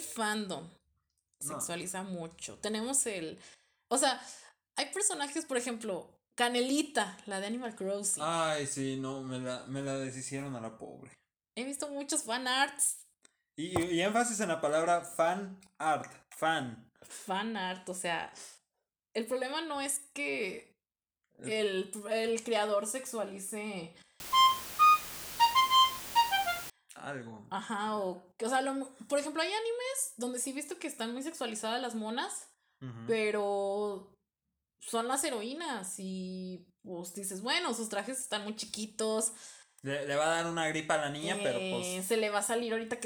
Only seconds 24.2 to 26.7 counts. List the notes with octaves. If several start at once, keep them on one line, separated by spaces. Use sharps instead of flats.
C6
D#6
A#5
C6
C6
A#5
G5
F5